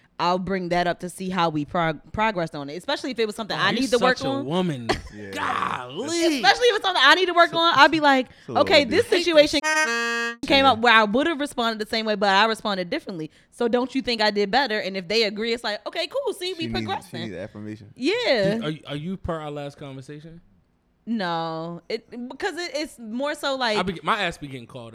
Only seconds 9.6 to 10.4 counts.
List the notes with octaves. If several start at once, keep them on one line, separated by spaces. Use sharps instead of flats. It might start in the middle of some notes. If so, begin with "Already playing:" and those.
D#4
D#4
A#3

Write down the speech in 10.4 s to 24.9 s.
that came shit. up where I would have responded the same way, but I responded differently. So don't you think I did better? And if they agree, it's like, okay, cool. See, we She needs, she needs affirmation. yeah. Are, you- are you per our last conversation? No, it because it, it's more so like I be my ass be getting called